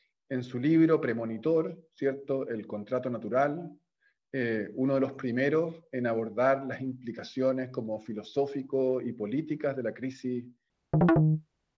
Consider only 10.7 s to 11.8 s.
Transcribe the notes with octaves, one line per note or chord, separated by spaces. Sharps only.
D#3
F3
E4
D#3